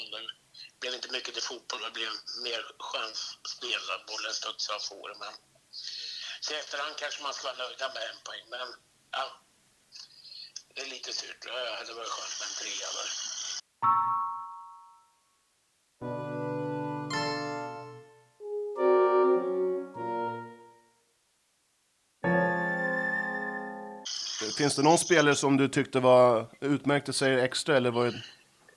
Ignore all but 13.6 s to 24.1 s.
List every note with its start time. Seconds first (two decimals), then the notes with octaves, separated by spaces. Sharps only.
13.82 A#5 C#6 E6
16.02 B2 D3 D4 B4
17.11 D4 A4 F5 C6
18.40 G#4
18.77 C4 F#4 A#4 D5
19.07 F#4
19.36 F#3 C#4
19.95 A#2 A#4
22.24 F3 G#3 C4 A#4 C#5 A6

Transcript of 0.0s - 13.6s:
Det blev inte mycket till fotboll. Det blev mer chansspel. Bollen studsade för. Men så i efterhand kanske man ska vara nöjda med en poäng. Men ja, det är lite surt. Ja, det var skönt med en trea där.